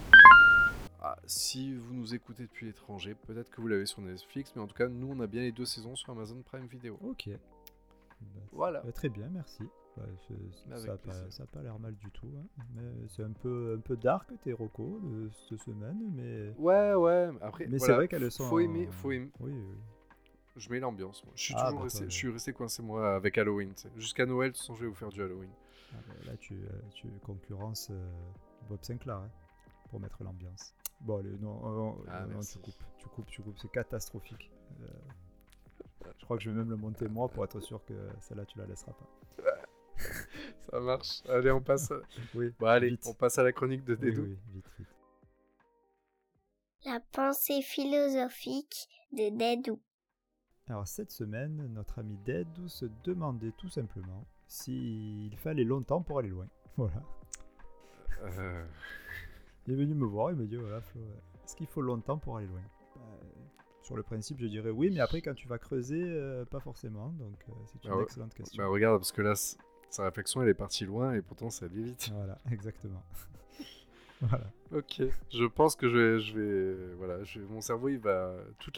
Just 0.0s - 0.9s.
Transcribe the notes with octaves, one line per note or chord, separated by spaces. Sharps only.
G6
G#6
C6
F6